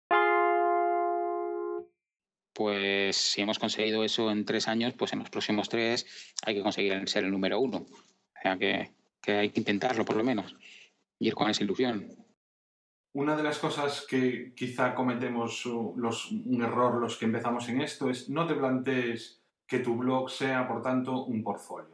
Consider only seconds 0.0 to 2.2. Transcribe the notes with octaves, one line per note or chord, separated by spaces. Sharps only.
F4 G#4 F5 C6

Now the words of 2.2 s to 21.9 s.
Pues si hemos conseguido eso en tres años, pues en los próximos tres hay que conseguir ser el número uno. O sea que, que hay que intentarlo por lo menos, ir con esa ilusión. Una de las cosas que quizá cometemos los, un error los que empezamos en esto es no te plantees que tu blog sea, por tanto, un portfolio.